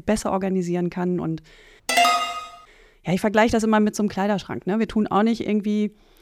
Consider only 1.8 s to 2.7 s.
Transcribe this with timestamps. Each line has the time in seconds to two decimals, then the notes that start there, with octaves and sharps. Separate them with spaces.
1.89 E5
1.97 F5
2.04 D#6